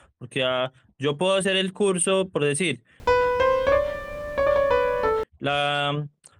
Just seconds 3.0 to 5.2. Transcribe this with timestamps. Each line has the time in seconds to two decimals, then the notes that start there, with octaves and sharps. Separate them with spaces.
3.07 B4
3.40 C5
3.67 C#5
3.72 D5
4.38 C#5
4.47 D5
4.56 C#5
4.71 B4
5.03 A4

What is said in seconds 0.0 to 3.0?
porque ah, yo puedo hacer el curso, por decir,